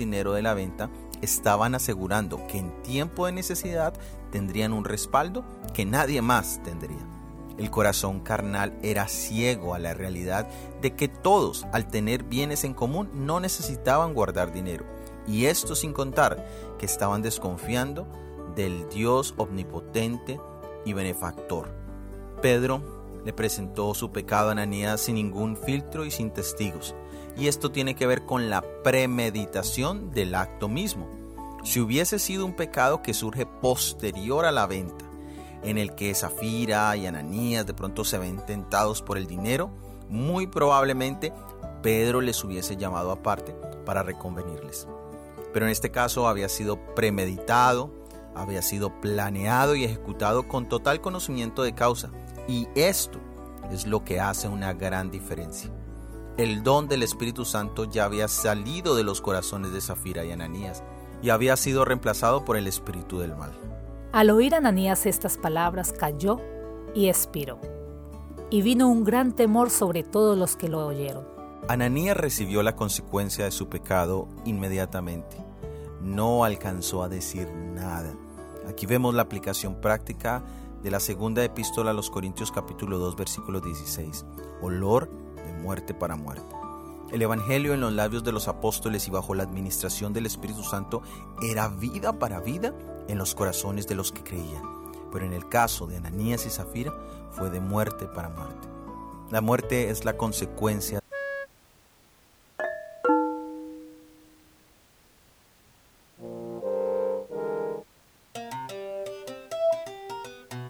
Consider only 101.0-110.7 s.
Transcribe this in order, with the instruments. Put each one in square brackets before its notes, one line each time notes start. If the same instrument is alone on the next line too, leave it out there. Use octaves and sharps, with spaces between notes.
[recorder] C#5
[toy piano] D#5 E5
D#4 B4
[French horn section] A#2 F3
G2 G3 A4 A#4 C5
D3 E3 G3 G#3 A4 A#4
[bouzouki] A#3
C3
G3
D4
C4
E5
E4
G4
A#4
B3
B2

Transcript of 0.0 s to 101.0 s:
dinero de la venta, estaban asegurando que en tiempo de necesidad tendrían un respaldo que nadie más tendría. El corazón carnal era ciego a la realidad de que todos, al tener bienes en común, no necesitaban guardar dinero. Y esto sin contar que estaban desconfiando del Dios omnipotente y benefactor. Pedro le presentó su pecado a Ananías sin ningún filtro y sin testigos. Y esto tiene que ver con la premeditación del acto mismo. Si hubiese sido un pecado que surge posterior a la venta, en el que Zafira y Ananías de pronto se ven tentados por el dinero, muy probablemente Pedro les hubiese llamado aparte para reconvenirles. Pero en este caso había sido premeditado, había sido planeado y ejecutado con total conocimiento de causa. Y esto es lo que hace una gran diferencia. El don del Espíritu Santo ya había salido de los corazones de Zafira y Ananías y había sido reemplazado por el espíritu del mal. Al oír Ananías estas palabras, cayó y expiró. Y vino un gran temor sobre todos los que lo oyeron. Ananías recibió la consecuencia de su pecado inmediatamente. No alcanzó a decir nada. Aquí vemos la aplicación práctica de la segunda epístola a los Corintios capítulo 2 versículo 16. Olor de muerte para muerte. El Evangelio en los labios de los apóstoles y bajo la administración del Espíritu Santo era vida para vida en los corazones de los que creían. Pero en el caso de Ananías y Zafira fue de muerte para muerte. La muerte es la consecuencia